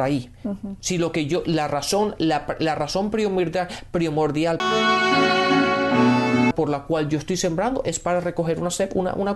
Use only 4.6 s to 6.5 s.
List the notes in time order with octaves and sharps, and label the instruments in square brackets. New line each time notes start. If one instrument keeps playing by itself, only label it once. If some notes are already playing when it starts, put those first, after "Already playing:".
Already playing: [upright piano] A3 [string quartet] F#4
[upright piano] A3
C#4
C#4
[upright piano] B2 [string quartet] A4
[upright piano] B2